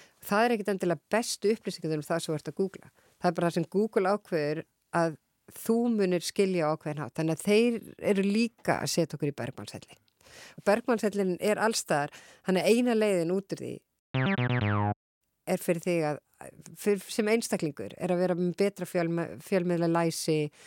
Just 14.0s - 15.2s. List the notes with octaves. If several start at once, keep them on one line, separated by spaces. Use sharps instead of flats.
C3
G3
B2
B2
G#2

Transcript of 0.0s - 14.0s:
Það er ekkit endilega bestu upplýsingarnar um það sem þú ert að googla. Það er bara það sem Google ákveður að þú munir skilja ákveðin hátt. Þannig að þeir eru líka að setja okkur í bergmannshellin. Bergmannshellin er allstaðar, hann er eina leiðin út úr því